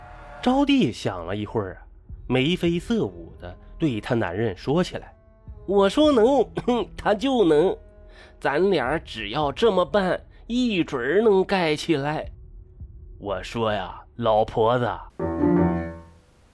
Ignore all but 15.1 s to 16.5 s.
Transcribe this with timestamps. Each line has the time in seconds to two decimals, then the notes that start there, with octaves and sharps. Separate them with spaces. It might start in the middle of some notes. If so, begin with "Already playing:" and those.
15.20 E2
15.38 D3 F3
15.56 E2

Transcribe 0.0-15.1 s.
招娣想了一会儿啊，眉飞色舞的对他男人说起来：“我说能，他就能。咱俩只要这么办，一准能盖起来。”我说呀。老婆子，